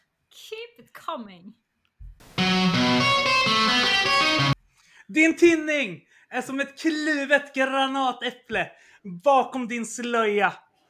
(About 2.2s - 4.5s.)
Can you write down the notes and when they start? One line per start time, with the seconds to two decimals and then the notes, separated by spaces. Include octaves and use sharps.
2.38 F#3
2.74 B2
3.00 C#5
3.26 C5
3.47 A3
3.68 B3
3.84 G4
4.06 C#5
4.21 D#4
4.39 C#3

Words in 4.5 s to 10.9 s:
Din tinning är som ett kluvet granatäpple bakom din slöja.